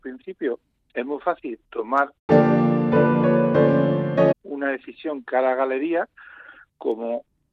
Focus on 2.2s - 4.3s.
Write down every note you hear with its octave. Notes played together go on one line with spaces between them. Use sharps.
D3 F3 A#3 D4 G4 A4
D3 F3 A#3 D4 A4 B4
B4 C#5
D3 F3 A3 C#4 C5 D5
F3 A3 C#4 C#5 D#5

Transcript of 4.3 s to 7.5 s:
una decisión cada galería como